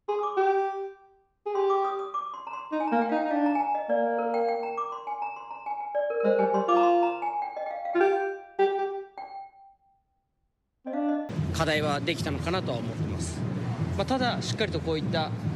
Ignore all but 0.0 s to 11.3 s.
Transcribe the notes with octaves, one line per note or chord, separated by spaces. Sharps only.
G#4 C6
D#6
D6
G4
G#4
G4 C6
D6
D#6
D#6
D6
C6
A#5
C6
D#4 C6
G#5
A#3 A#5
G5
D#4 F5
G5
D#4
D4 F5
A#5
G#5
A#5
D#5
A#3 D5
A#4
G5
G5
A#5
D6
C6
G#5
A#5
C6
A#5
G#5
G#5
D5
A#4
A#4
G#3 C5
G3 G#5
G3 C6
F4 D6
A#5
C6
A#5
G#5
G5
D#5
G5
F5
F5
F4 G5
G4 F5
G4
G4
G5
C4 D#5
D4 F5
D#5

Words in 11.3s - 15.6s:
課題はできたのかなとは思ってます、まあ、ただしっかりとこういった